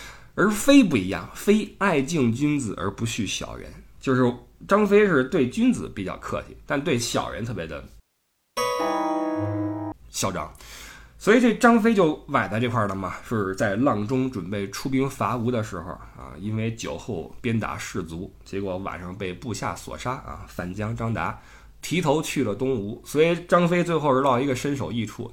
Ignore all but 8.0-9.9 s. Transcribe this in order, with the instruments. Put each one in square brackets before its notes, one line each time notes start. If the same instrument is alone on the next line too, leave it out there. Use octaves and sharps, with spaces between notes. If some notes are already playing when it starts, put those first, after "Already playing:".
[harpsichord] B4 C#5 D#5
[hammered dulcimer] E3 G3 D#4
[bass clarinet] G#2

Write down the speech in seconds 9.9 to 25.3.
嚣张。所以这张飞就崴在这块了嘛，是在阆中准备出兵伐吴的时候啊，因为酒后鞭打士卒，结果晚上被部下所杀啊。反将张达提头去了东吴，所以张飞最后是落一个身首异处。